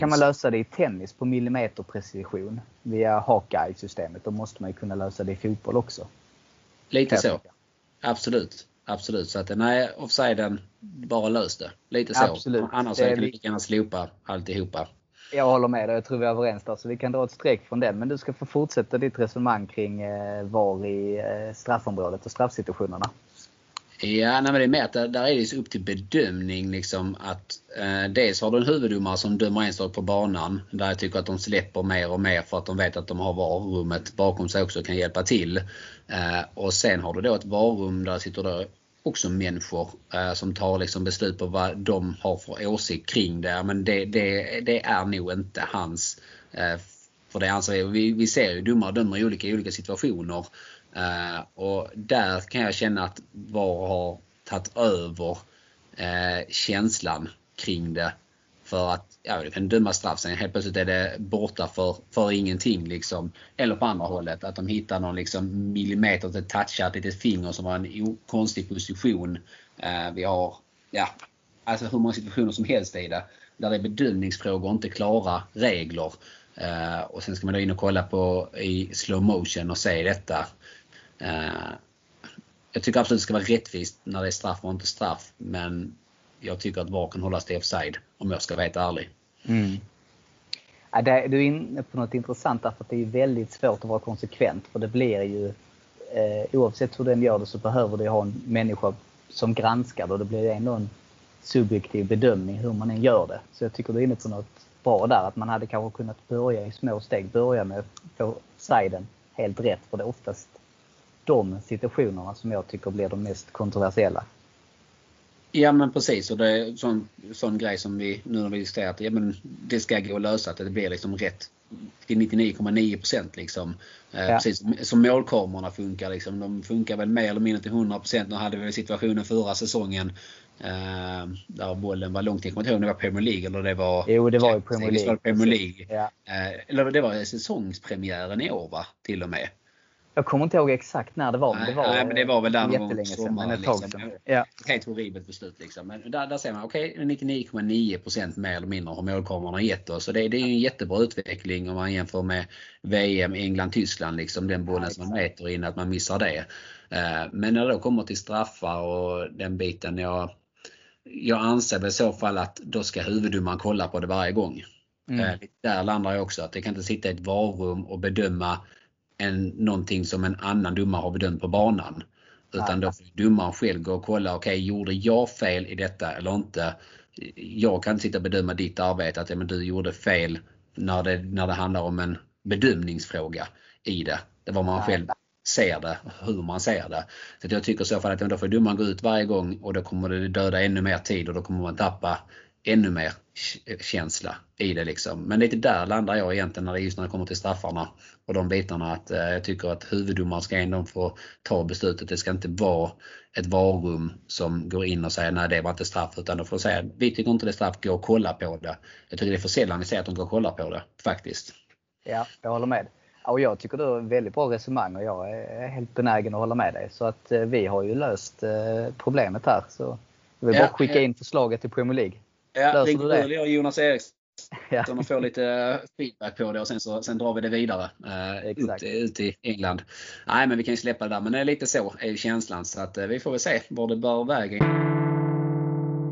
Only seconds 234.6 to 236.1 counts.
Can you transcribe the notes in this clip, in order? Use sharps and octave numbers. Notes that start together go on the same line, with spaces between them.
D3 E3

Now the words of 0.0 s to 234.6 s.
kan man lösa det i tennis på millimeterprecision via Hawkeye-systemet, då måste man ju kunna lösa det i fotboll också. Lite så. Absolut. Absolut. Så att nej, offsiden, bara lös det. Lite så. Absolut. Annars Det är kan vi- lika gärna slopa alltihopa. Jag håller med dig. Jag tror vi är överens där. Så vi kan dra ett streck från den. Men du ska få fortsätta ditt resonemang kring eh, VAR i eh, straffområdet och straffsituationerna. Ja, nej, men det är mer att där, där är det så upp till bedömning liksom att eh, dels har du en huvuddomare som dömer en sak på banan där jag tycker att de släpper mer och mer för att de vet att de har VAR-rummet bakom sig också och kan hjälpa till. Eh, och sen har du då ett VAR-rum där sitter då också människor eh, som tar liksom beslut på vad de har för åsikt kring det. Men det, det, det är nog inte hans. Eh, för det anser jag, alltså, vi, vi ser ju domare dömer i olika, olika situationer. Eh, och där kan jag känna att VAR har tagit över eh, känslan kring det. För att ja, du kan döma straff sen helt plötsligt är det borta för, för ingenting. Liksom. Eller på andra hållet att de hittar någon liksom millimeter till toucha ett litet finger som har en konstig position. Eh, vi har ja, alltså hur många situationer som helst i det. Där det är bedömningsfrågor och inte klara regler. Eh, och sen ska man då in och kolla på i slow motion och se detta. Eh, jag tycker absolut det ska vara rättvist när det är straff och inte straff. Men jag tycker att VAR kan hållas till offside om jag ska vara helt ärlig. Mm. Ja, det, du är inne på något intressant därför att det är väldigt svårt att vara konsekvent. För det blir ju, eh, oavsett hur den gör det så behöver du ha en människa som granskar det och det blir ändå en subjektiv bedömning hur man än gör det. Så jag tycker du är inne på något bra där. Att man hade kanske kunnat börja i små steg. Börja med att få siden helt rätt. För det är oftast de situationerna som jag tycker blir de mest kontroversiella. Ja men precis och det är sån, sån grej som vi nu har vi diskuterat. Ja, men det ska gå att lösa att det blir liksom rätt till 99,9% liksom. Eh, Ja. Precis som, målkamerorna funkar liksom. De funkar väl mer eller mindre till 100%. Nu hade vi situationen förra säsongen. Eh, där bollen var långt in. Jag kommer inte ihåg om det var Premier League eller det var... Jo, det var ju Premier var League. Premier League. Ja. Eh, eller det var säsongspremiären i år va? Till och med. Jag kommer inte ihåg exakt när det var. Nej, det var, nej, men det var väl där gång jättelänge sedan. Men ett tag liksom. Ja. Helt horribelt beslut liksom. Men där, där ser man, okej 99,9% mer eller mindre har målkamerorna gett oss. Så det, det är en jättebra utveckling om man jämför med VM, England, Tyskland. Liksom, den bollen Ja, som man mäter in, att man missar det. Eh, Men när det då kommer till straffar och den biten. Jag, jag anser väl i så fall att då ska huvuddomaren kolla på det varje gång. Mm. Eh, Där landar jag också. Att det kan inte sitta i ett varrum och bedöma en, någonting som en annan domare har bedömt på banan. Utan då får domaren själv gå och kolla, okej gjorde jag fel i detta eller inte? Jag kan inte sitta och bedöma ditt arbete att ja, men du gjorde fel när det, när det handlar om en bedömningsfråga i det. Det var man själv ser det, hur man ser det. Så jag tycker i så fall att då får domaren gå ut varje gång och då kommer det döda ännu mer tid och då kommer man tappa ännu mer känsla i det liksom. Men lite där landar jag egentligen när det just när det kommer till straffarna och de bitarna att eh, jag tycker att huvuddomaren ska ändå få ta beslutet. Det ska inte vara ett varum som går in och säger nej det var inte straff utan de får säga vi tycker inte det är straff, gå och kolla på det. Jag tycker det är för sällan vi ser att de går och kollar på det faktiskt. Ja, jag håller med. Och jag tycker du har väldigt bra resonemang och jag är helt benägen att hålla med dig. Så att eh, vi har ju löst eh, problemet här. Så vi vill Ja, bara skicka in förslaget till Premier League. Ja, ring jag och Jonas Eriksson Ja. och får lite feedback på det och sen, så, sen drar vi det vidare eh, ut, ut i England. Nej men vi kan ju släppa det där men det är lite så är ju känslan så att eh, vi får väl se var det bär vägen.